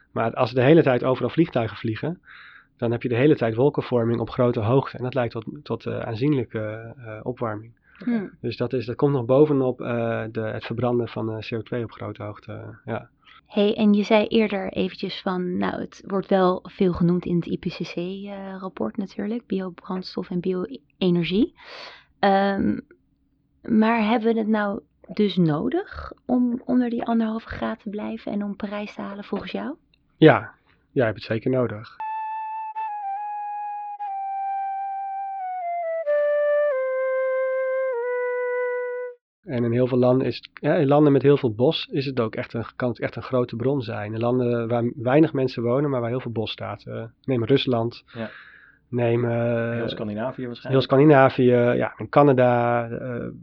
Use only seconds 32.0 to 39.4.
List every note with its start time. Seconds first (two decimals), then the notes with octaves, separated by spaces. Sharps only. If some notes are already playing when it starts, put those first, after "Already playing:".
Already playing: A5
32.75 A5
32.88 G#5
33.03 G5
33.17 G#5
33.99 G#5
34.07 G5
35.40 F#5
35.61 F5
35.83 E5
36.05 D5
36.72 C5
37.93 A#4
38.03 B4